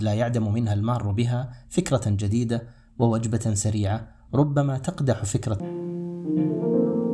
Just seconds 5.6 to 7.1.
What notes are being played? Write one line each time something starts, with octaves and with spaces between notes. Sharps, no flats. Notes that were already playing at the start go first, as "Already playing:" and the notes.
Already playing: F3
D#3
F3
A3
A#3
C4
A#3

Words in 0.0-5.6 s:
لا يعدم منها المار بها فكرة جديدة ووجبة سريعة ربما تقدح فكرة